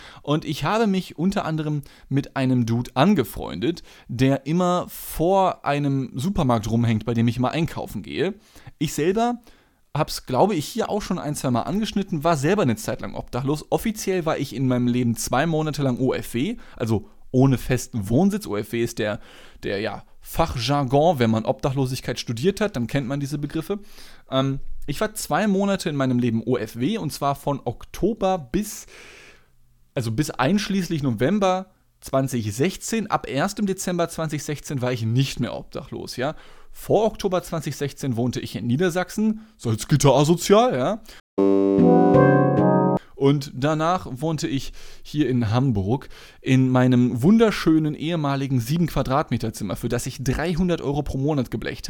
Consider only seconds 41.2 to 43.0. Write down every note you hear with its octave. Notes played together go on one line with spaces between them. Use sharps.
G2
F3 B3
C#3 C5 C#5
F#3 D#4 G#4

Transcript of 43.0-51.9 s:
Und danach wohnte ich hier in Hamburg in meinem wunderschönen ehemaligen 7 Quadratmeter Zimmer, für das ich 300 Euro pro Monat geblecht